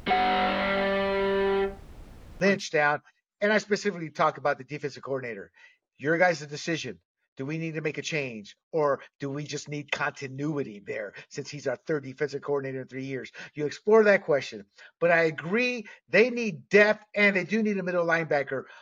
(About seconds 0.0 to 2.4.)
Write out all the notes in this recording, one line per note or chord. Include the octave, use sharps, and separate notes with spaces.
G3 F#5